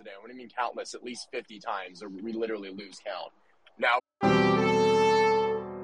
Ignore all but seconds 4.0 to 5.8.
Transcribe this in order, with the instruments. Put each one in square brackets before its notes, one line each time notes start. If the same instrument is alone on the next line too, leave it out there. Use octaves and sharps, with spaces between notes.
[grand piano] E2 B2 G3 C4 [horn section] G4
[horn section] A4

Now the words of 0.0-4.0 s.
a day. What do you mean countless? At least 50 times, or we literally lose count. Now